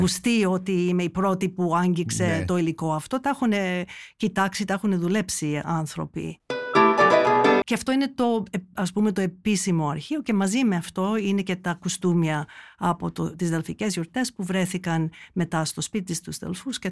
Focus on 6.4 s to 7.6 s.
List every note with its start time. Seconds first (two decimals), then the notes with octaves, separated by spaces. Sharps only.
6.50 B4
6.75 A3 E4 G4
6.97 F#3 G4 A4 D5 G#5
7.10 E4 B4 C5 D#5 E5
7.25 B2 G#4
7.44 G3 B3 D4 A4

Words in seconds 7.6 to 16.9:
Και αυτό είναι το, ας πούμε, το επίσημο αρχείο και μαζί με αυτό είναι και τα κουστούμια από το, τις δελφικές γιορτές που βρέθηκαν μετά στο σπίτι στους Δελφούς και